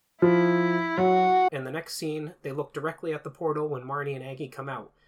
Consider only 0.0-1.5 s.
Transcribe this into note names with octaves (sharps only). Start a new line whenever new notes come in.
F3 E4
F#3 F#4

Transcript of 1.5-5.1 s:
In the next scene, they look directly at the portal when Marnie and Aggie come out.